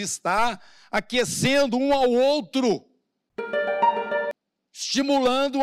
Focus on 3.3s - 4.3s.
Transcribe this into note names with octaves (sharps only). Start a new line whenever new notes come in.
A#4
D5
G5
A#5
A#4
D5